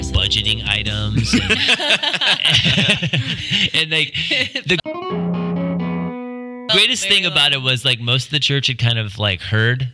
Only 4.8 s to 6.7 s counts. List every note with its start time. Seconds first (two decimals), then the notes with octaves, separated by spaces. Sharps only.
4.86 D#4
4.94 F4
5.02 F#4
5.10 F2 F3 G#3 G#4
5.34 G#4
5.56 C#4
5.79 B3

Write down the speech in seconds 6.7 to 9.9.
greatest thing well. about it was like most of the church had kind of like heard